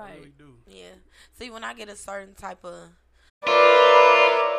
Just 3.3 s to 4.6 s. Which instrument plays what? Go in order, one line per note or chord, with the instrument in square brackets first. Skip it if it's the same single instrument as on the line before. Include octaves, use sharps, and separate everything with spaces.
[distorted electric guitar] F4 [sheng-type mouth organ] A#4 C#5 E5 [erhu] B4 [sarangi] D5